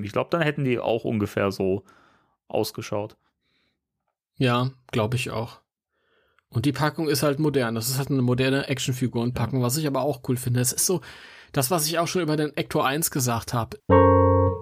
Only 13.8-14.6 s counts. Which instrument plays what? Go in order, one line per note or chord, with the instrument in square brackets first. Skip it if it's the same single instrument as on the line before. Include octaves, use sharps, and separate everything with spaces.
[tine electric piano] F#2 A4 A#4 C5 A#5 C#6